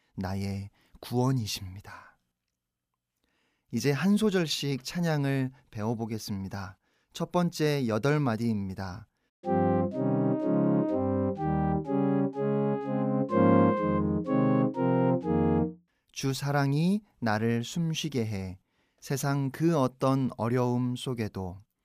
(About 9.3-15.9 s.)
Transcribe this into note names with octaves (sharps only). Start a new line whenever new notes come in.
G2 F3 C4 G4
C3 D#3 G3 C#4 D#4
C#3 F3 G#3 C#4
G2 G3 C4
D#2 D#3 G3 G4
C#3 G3 C#4 G#4
C#3 G#3 C#4 G#4
C#3 G#3 C4
G#2 F3 A#3 C#4 C5
F2 D#3 G#3
C3 D#3 G#3 C4 C#5
C3 F3 C4 A#4
F2 D#3 A#3 G#4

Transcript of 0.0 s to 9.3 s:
나의 구원이십니다. 이제 한 소절씩 찬양을 배워보겠습니다. 첫 번째 여덟 마디입니다.